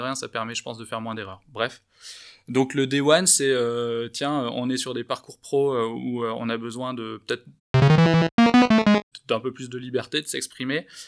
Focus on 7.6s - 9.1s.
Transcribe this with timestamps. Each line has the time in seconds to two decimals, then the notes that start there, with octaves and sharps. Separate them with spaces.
7.74 C3
7.82 C#3
7.90 D#3
7.98 E3
8.38 A#3
8.54 B3
8.70 A3
8.87 G#3